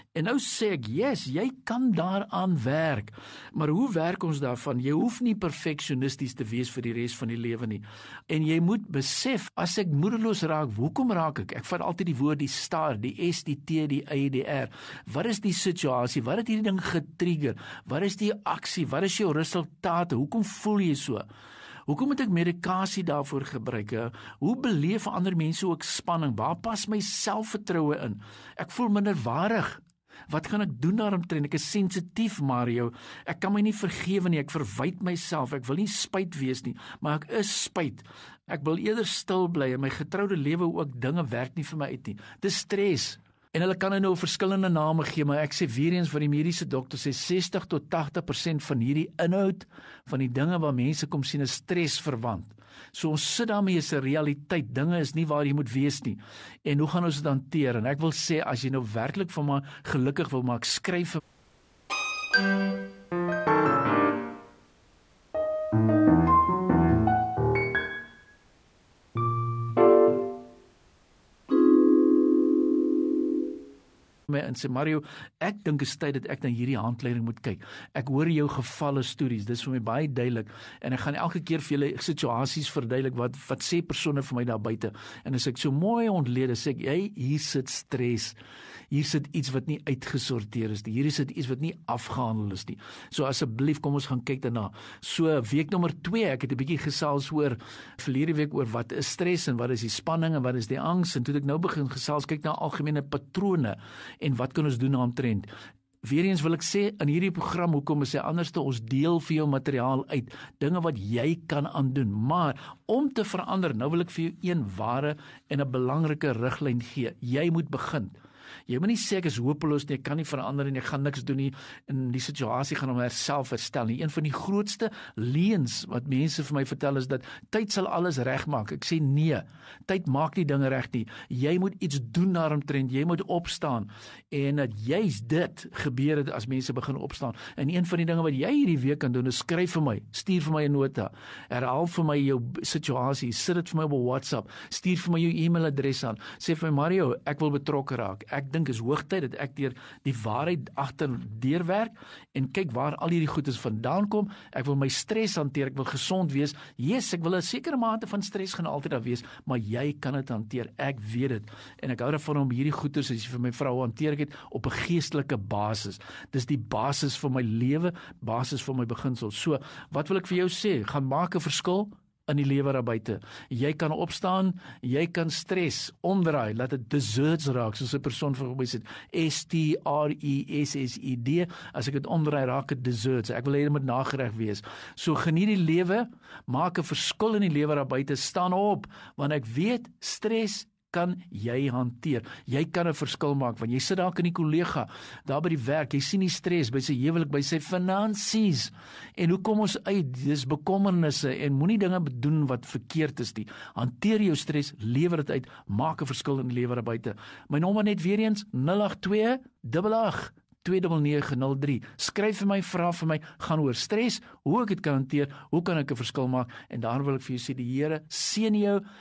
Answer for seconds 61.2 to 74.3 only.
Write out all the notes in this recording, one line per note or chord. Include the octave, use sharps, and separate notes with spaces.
D#6
G3 B3 G6
F3
D#5 G6
F#2 D#3 A4 G#5 A5 C#6
A#2 C#3 E6
G#2 A#3 D4 G4
D#5
A2
D#4
E2
C6
F#3
E2
A2
F#5
D#1
C#7
G#6
A#2 D6
B3 F4 G4 A4 D5 F5
C4 C#4 D#4 F4 G#4 B4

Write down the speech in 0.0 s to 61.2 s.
En nou sê ek, "Yes, jy kan daaraan werk." Maar hoe werk ons daarvan? Jy hoef nie perfeksionisties te wees vir die res van die lewe nie. En jy moet besef as ek moedeloos raak, hoekom raak ek? Ek vat altyd die woord die star, die S, die T, die Y, die R. Wat is die situasie? Wat het hierdie ding getrigger? Wat is die aksie? Wat is jou resultate? Hoekom voel jy so? Hoekom moet ek medikasie daarvoor gebruik? Hoe beleef ander mense ook spanning? Waar pas my selfvertroue in? Ek voel minderwaardig. Wat gaan ek doen daaromtrent? Ek is sensitief, Mario. Ek kan my nie vergewe nie. Ek verwyd myself. Ek wil nie spyt wees nie, maar ek is spyt. Ek wil eerder stil bly en my getroude lewe ook dinge werk nie vir my uit nie. Dis stres. En hulle kan nou verskillende name gee, maar ek sê weer eens vir die mediese dokter sê 60 tot 80% van hierdie inhoud van die dinge wat mense kom sien is stresverwant. So ons sit daarmee is 'n realiteit. Dinge is nie waar jy moet wees nie. En hoe gaan ons dit hanteer? En ek wil sê as jy nou werklik van my gelukkig wil maak, skryf vir